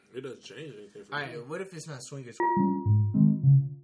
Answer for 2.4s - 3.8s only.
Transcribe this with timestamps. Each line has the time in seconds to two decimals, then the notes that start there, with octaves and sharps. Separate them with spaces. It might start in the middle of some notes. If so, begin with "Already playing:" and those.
Already playing: F4
2.56 G3 C#4
2.85 G#2
3.14 D#3 G#3 C4
3.43 C#3